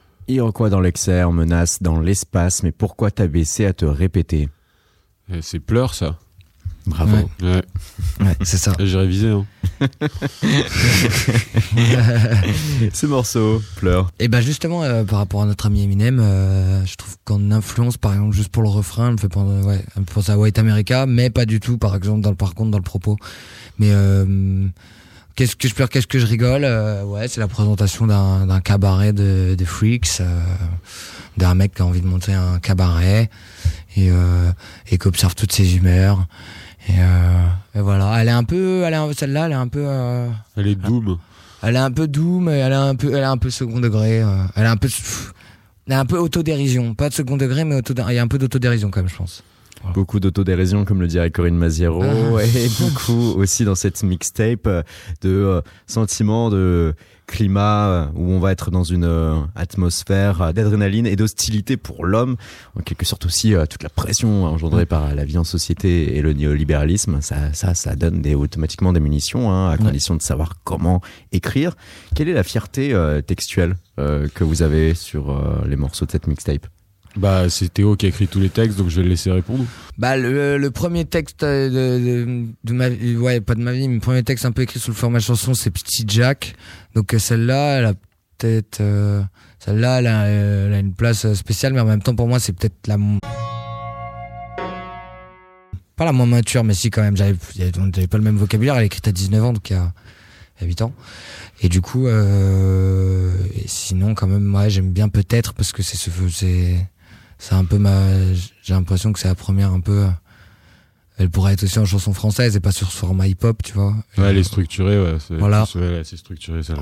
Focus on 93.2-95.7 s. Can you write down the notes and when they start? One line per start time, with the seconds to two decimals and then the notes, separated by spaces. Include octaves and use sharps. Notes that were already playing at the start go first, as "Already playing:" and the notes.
93.23 A#1 A2 C#4 F5
94.58 F#3